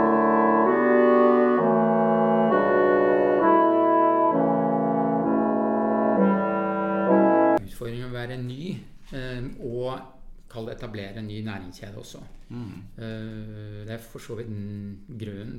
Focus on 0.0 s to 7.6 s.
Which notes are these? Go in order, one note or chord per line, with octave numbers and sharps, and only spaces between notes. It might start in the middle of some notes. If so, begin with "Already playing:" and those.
Already playing: F#2 D3 A3 E4
D3 G3 B3 F#4
F#2 E3 A3
C#2 B2 G3 D4 F#4
B2 A3 E4
F#2 C#3 E3 A3 C#4
C#2 B2 A3 C#4 E4
A2 E3 G3
B2 A3 C#4 E4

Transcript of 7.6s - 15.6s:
utfordringen å være ny eh, og kall det etablere en ny næringskjede også. Mm. det er for så vidt grunnen